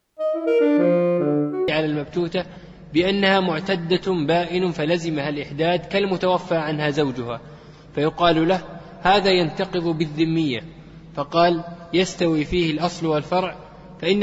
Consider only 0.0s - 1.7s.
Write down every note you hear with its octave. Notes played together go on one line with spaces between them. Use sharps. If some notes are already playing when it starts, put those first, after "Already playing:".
D#5
E4
A#4
D4
F3
D3
F#4